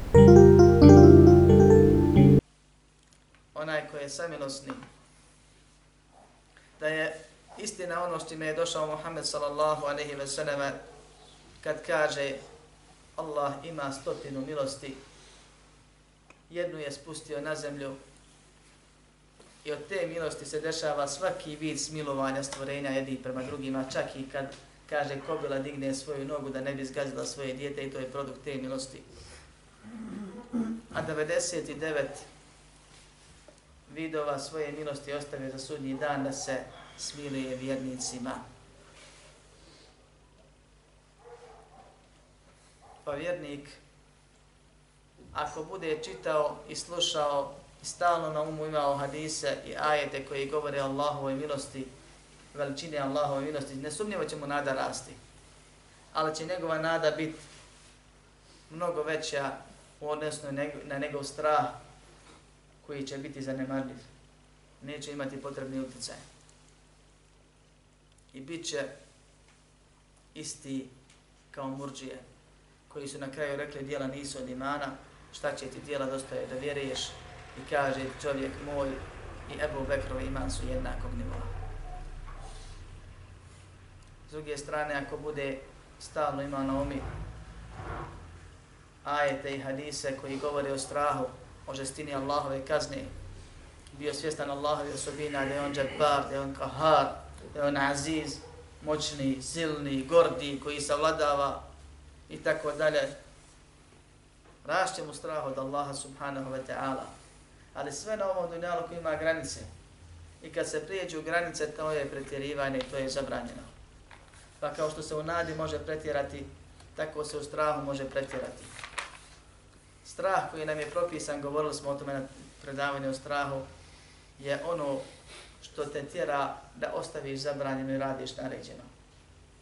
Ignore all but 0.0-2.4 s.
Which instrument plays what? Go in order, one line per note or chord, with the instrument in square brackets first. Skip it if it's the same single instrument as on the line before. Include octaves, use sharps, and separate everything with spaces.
[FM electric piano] F2 C#3 G3 A#4
F4
G4
F4
F2 C#3 G3 D4
G4
F4
E4
F4
F2 C#3 G3 A4
G4
A4
C#3 G3